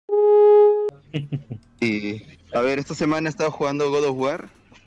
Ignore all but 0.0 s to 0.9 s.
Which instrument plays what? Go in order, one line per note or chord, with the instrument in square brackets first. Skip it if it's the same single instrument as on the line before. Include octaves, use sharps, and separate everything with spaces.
[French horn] G#4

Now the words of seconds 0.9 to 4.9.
Y a ver, esta semana he estado jugando God of War.